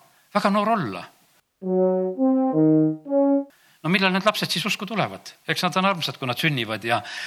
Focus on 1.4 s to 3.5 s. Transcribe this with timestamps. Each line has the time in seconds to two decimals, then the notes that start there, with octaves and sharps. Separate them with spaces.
1.64 F#3
2.18 C4
2.53 D#3
3.07 C#4